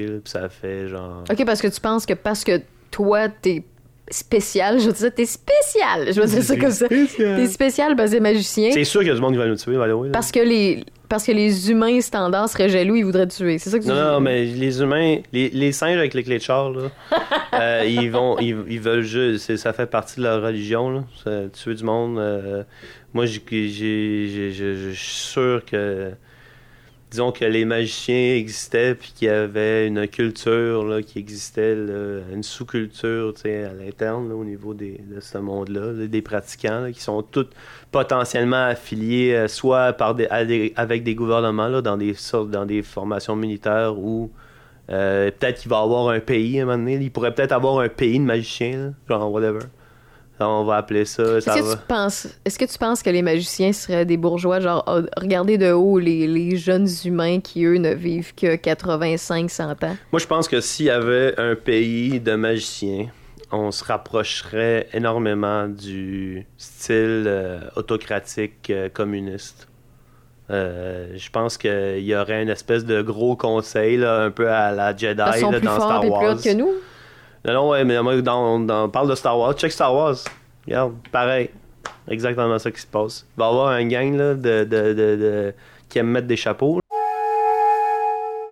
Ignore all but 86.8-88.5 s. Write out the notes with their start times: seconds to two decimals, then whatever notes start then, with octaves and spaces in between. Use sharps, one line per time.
86.91 A4 F#5 G#5